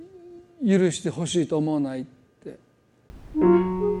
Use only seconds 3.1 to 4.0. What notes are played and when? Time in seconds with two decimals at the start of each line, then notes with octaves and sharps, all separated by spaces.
3.34 D#4
3.41 F#3 F4
3.80 G#4